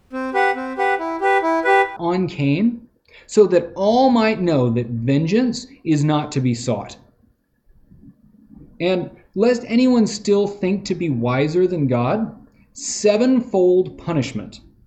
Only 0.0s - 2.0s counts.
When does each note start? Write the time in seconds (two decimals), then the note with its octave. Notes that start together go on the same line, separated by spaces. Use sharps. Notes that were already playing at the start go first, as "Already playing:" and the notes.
0.13 C4
0.34 G4 B4 F#5
0.56 C4
0.78 G4 B4 F#5
0.99 E4
1.21 G4 B4
1.42 E4
1.64 G4 B4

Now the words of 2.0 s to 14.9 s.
on Cain so that all might know that vengeance is not to be sought. And lest anyone still think to be wiser than God, sevenfold punishment